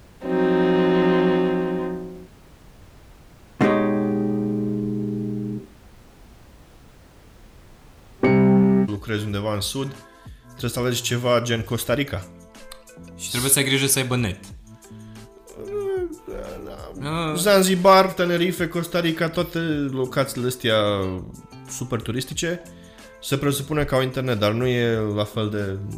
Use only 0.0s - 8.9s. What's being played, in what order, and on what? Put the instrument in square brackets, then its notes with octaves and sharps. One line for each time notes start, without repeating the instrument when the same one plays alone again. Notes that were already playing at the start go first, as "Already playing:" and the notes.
[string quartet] F3 F#3 C4 D#4
[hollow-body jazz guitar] B2 G#3 D#4 G4 C#5
[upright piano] C3 C#7 [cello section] G3